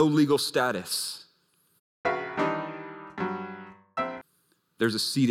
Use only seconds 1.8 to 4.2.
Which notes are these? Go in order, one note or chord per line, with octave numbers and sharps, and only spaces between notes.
A#1 C#3 F#4 B4 E5 F5
D#3 E3 G3 D4 D#4
G2 F#3
A#1 C4 E5 E6